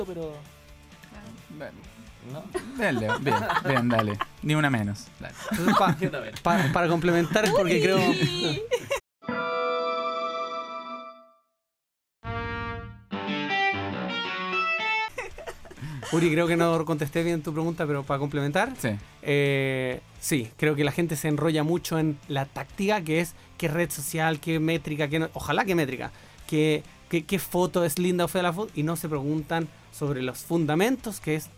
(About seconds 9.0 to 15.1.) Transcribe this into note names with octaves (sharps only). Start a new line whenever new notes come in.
B3 E5 D6 F6
D1 A1 G2 A#3
G2
D3
G4
G2
B1
A#4
F#3
E5
A4